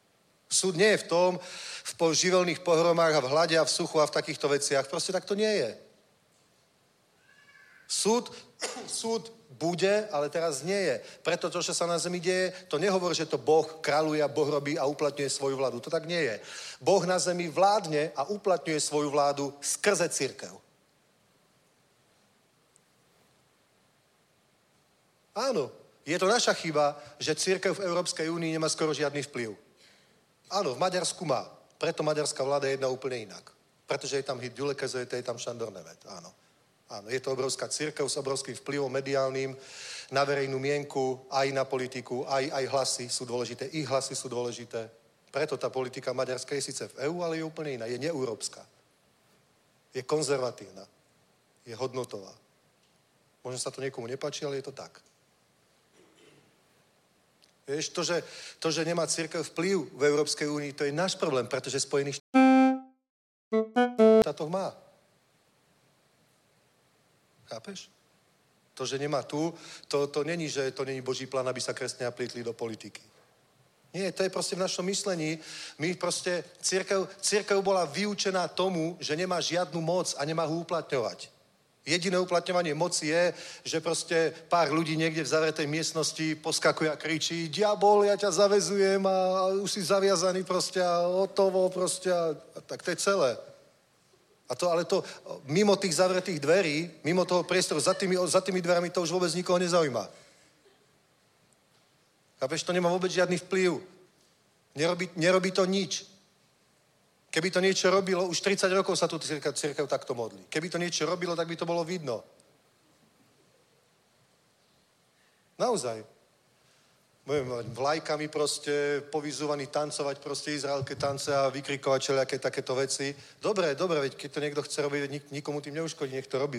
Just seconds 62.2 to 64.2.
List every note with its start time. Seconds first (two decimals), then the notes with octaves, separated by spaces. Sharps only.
62.35 C4
63.53 A3
63.76 B3
63.99 A3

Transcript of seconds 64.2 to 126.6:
štátoch má. Chápeš? To, že nemá tu, to, to není, že to není Boží plán, aby sa kresťania plítli do politiky. Nie, to je proste v našom myslení. My proste, církev, církev bola vyučená tomu, že nemá žiadnu moc a nemá ho uplatňovať. Jediné uplatňovanie moci je, že proste pár ľudí niekde v zavretej miestnosti poskakuje a kričí diabol, ja ťa zavezujem a už si zaviazaný proste a hotovo proste a, tak to je celé. A to, ale to mimo tých zavretých dverí, mimo toho priestoru, za tými, za tými dverami to už vôbec nikoho nezaujíma. Chápeš, to nemá vôbec žiadny vplyv. Nerobí, nerobí to nič. Keby to niečo robilo, už 30 rokov sa tu církev, církev takto modlí. Keby to niečo robilo, tak by to bolo vidno. Naozaj. Budeme vlajkami proste povyzúvaní tancovať proste izraelské tance a vykrikovať všelijaké takéto veci. Dobre, dobre, veď keď to niekto chce robiť, nik- nikomu tým neuškodí, nech to robí,